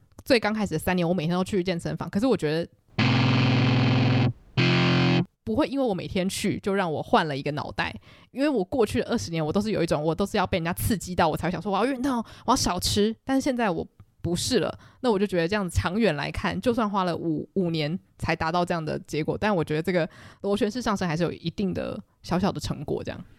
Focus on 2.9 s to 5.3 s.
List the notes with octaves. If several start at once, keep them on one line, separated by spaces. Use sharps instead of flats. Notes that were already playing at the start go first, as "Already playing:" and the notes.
A2 C3
C3 F3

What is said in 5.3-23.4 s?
不会因为我每天去就让我换了一个脑袋，因为我过去的二十年我都是有一种我都是要被人家刺激到我才会想说我要运动，我要少吃，但是现在我不是了，那我就觉得这样子长远来看，就算花了五五年才达到这样的结果，但我觉得这个螺旋式上升还是有一定的小小的成果这样。